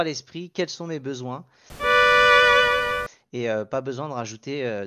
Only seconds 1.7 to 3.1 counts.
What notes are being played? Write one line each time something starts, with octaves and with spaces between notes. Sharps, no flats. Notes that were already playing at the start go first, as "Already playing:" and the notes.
B4 D5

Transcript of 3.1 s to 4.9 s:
et pas besoin de rajouter